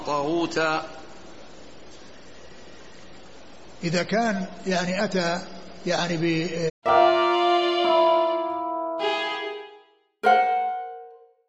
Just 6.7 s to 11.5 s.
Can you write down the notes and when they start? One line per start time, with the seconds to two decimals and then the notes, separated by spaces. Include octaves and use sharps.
6.86 A#3 F4 A#4 D5 E5 G5
7.84 E4
9.00 G4 G#4
10.23 A#4 C5 F#5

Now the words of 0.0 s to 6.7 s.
طاغوتا؟ إذا كان يعني أتى يعني